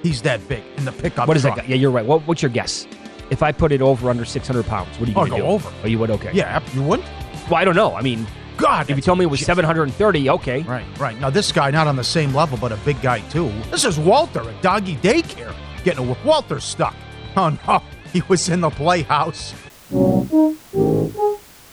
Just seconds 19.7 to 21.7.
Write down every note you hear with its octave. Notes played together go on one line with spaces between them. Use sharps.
C2 A#2 F#3 C#4
D#4
A1 G#2 D#3 G4
G#4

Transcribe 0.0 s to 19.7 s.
he's that big in the pickup. What is truck. that? guy? Yeah, you're right. What, what's your guess? If I put it over under 600 pounds, what are you Oh, going to go do? over. Oh, you would? Okay. Yeah, you wouldn't. Well, I don't know. I mean, God, if you told me it was 730, okay. Right, right. Now this guy not on the same level, but a big guy too. This is Walter at doggy daycare getting a Walter's stuck. Oh no, he was in the playhouse